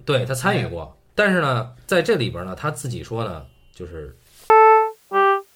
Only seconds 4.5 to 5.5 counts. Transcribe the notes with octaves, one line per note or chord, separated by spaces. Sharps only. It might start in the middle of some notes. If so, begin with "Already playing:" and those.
Already playing: A4
G4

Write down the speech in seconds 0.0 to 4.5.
对他参与过，但是呢，在这里边呢，他自己说呢，就是